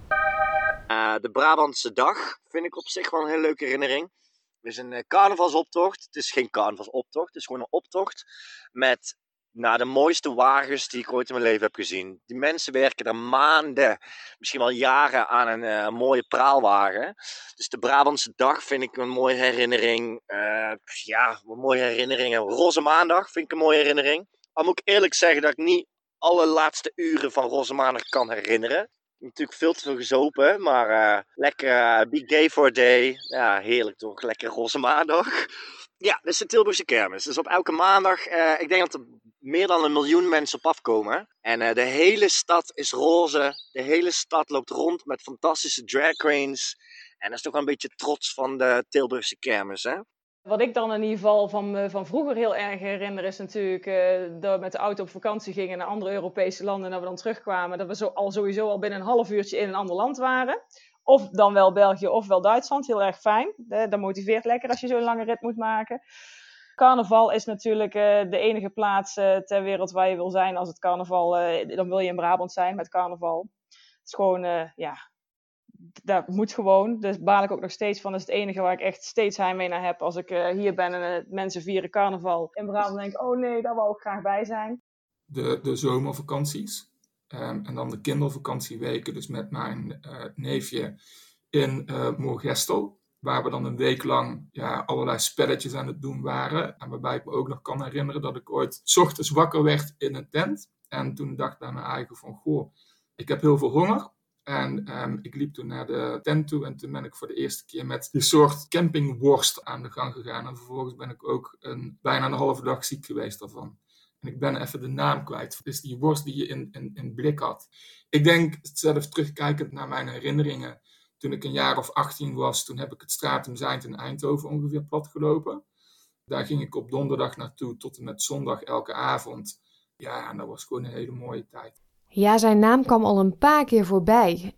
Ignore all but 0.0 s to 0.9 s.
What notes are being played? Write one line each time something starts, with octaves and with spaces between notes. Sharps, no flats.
D#5 G5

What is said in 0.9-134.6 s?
de Brabantse dag vind ik op zich wel een hele leuke herinnering. Het is een carnavalsoptocht. Het is geen carnavalsoptocht, het is gewoon een optocht met nou, de mooiste wagens die ik ooit in mijn leven heb gezien. Die mensen werken er maanden, misschien wel jaren aan een uh, mooie praalwagen. Dus de Brabantse dag vind ik een mooie herinnering. Uh, ja, mooie herinneringen. Roze Maandag vind ik een mooie herinnering. Al moet ik eerlijk zeggen dat ik niet alle laatste uren van Roze Maandag kan herinneren. Natuurlijk veel te veel gezopen, maar uh, lekker be gay for a day. Ja, heerlijk toch? Lekker Roze Maandag. Ja, dit is de Tilburgse kermis. Dus op elke maandag, uh, ik denk dat er meer dan een miljoen mensen op afkomen. En de hele stad is roze. De hele stad loopt rond met fantastische drag queens. En dat is toch wel een beetje trots van de Tilburgse kermis, hè? Wat ik dan in ieder geval van, van vroeger heel erg herinner is natuurlijk dat we met de auto op vakantie gingen naar andere Europese landen en we dan terugkwamen. Dat we zo, al sowieso al binnen een half uurtje in een ander land waren. Of dan wel België of wel Duitsland. Heel erg fijn. Dat motiveert lekker als je zo'n lange rit moet maken. Carnaval is natuurlijk uh, de enige plaats uh, ter wereld waar je wil zijn als het carnaval. Dan wil je in Brabant zijn met carnaval. Het is gewoon, ja, dat moet gewoon. Dus baal ik ook nog steeds van. Dat is het enige waar ik echt steeds heimwee naar heb. Als ik hier ben en mensen vieren carnaval in Brabant, denk ik, oh nee, daar wou ik graag bij zijn. De, de zomervakanties. Um, en dan de kindervakantieweken, dus met mijn uh, neefje in uh, Moorgestel. Waar we dan een week lang ja, allerlei spelletjes aan het doen waren. En waarbij ik me ook nog kan herinneren dat ik ooit s ochtends wakker werd in een tent. En toen dacht ik bij mijn eigen van, goh, ik heb heel veel honger. En um, ik liep toen naar de tent toe en toen ben ik voor de eerste keer met die soort campingworst aan de gang gegaan. En vervolgens ben ik ook een, bijna een halve dag ziek geweest daarvan. En ik ben even de naam kwijt. Het is die worst die je in, in, in blik had. Ik denk, zelf terugkijkend naar mijn herinneringen. Toen ik een jaar of 18 was, toen heb ik het Stratum Zijnd in Eindhoven ongeveer plat gelopen. Daar ging ik op donderdag naartoe tot en met zondag elke avond. Ja, en dat was gewoon een hele mooie tijd. Ja, zijn naam kwam al een paar keer voorbij.